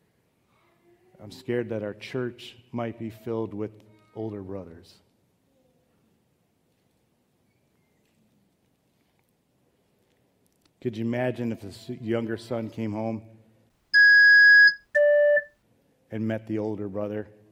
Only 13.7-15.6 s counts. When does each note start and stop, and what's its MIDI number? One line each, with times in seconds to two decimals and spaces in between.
13.94 14.67 92
14.95 15.36 74